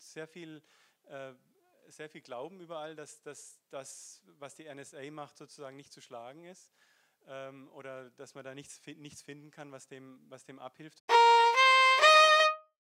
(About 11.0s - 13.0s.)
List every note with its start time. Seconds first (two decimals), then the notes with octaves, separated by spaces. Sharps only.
11.09 A#4
11.56 C5
12.01 D#5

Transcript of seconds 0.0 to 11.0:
sehr viel, äh, sehr viel Glauben überall, dass das, was die NSA macht, sozusagen nicht zu schlagen ist. Ähm, oder dass man da nichts, nichts finden kann, was dem, was dem abhilft.